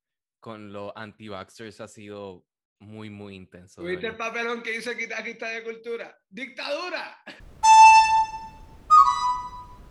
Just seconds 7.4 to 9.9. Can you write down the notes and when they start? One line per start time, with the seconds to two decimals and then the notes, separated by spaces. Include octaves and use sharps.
7.63 A5
8.90 D#6
8.98 C#6
9.05 B5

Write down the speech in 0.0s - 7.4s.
con los anti-vaxxers ha sido muy, muy intenso. ¿Viste el papelón que hizo Quitaquista de Cultura? ¡Dictadura!